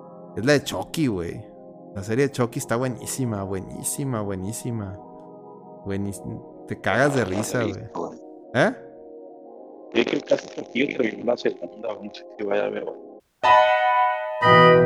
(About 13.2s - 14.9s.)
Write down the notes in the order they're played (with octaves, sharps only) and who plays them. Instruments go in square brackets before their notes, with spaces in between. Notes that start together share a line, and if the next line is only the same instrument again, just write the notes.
[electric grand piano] D#5 A5 B5 [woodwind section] F#5
[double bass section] B2 E3 [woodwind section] B4 G5 [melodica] D#5 B5